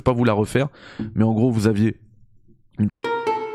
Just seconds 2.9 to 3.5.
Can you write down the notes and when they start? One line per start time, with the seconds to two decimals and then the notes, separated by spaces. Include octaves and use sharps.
3.04 A#4
3.27 A4